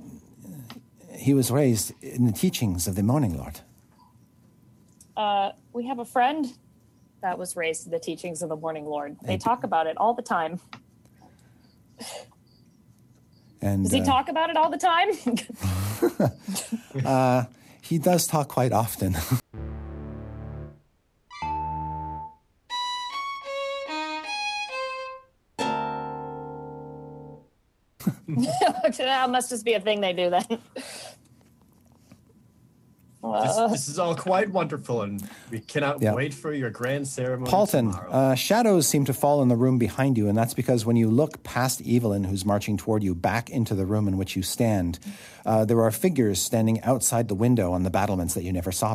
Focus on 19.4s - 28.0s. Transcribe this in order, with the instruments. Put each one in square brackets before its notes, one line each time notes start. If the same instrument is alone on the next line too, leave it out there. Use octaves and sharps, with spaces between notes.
[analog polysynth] D2 A2
B5 D6 C7
[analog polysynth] D#2 [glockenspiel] A5
[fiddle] B5
C#6
C#5
D#4
G#5
C5
[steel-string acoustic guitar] D2 C4 A#4 A5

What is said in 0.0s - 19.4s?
he was raised in the teachings of the Morning Lord. Uh, we have a friend that was raised in the teachings of the Morning Lord. They Thank you. talk about it all the time. And Does he uh, talk about it all the time? he does talk quite often.